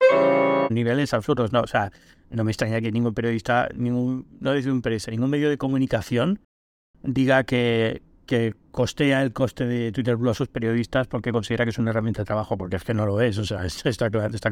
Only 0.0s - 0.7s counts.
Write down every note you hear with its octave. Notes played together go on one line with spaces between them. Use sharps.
C5
F2 C#3 E3 G3 C#5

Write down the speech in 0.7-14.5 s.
niveles absurdos. No, o sea, no me extraña que ningún periodista, ningún, no es un periodista, ningún medio de comunicación diga que, que costea el coste de Twitter Blue a sus periodistas porque considera que es una herramienta de trabajo, porque es que no lo es, o sea, está, está